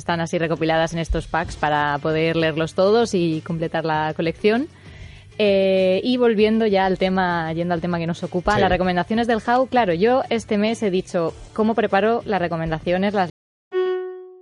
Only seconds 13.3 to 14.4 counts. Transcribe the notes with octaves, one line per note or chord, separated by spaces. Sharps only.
F#4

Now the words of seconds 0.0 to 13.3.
están así recopiladas en estos packs para poder leerlos todos y completar la colección. Eh, y volviendo ya al tema, yendo al tema que nos ocupa, Sí. las recomendaciones del How, claro, yo este mes he dicho cómo preparo las recomendaciones, las